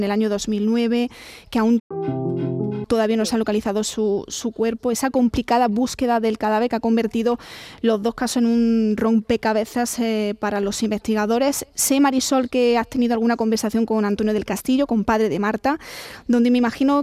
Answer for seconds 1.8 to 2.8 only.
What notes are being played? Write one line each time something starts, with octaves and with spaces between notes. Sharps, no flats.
E3 G4
C3
F3
C3
G#3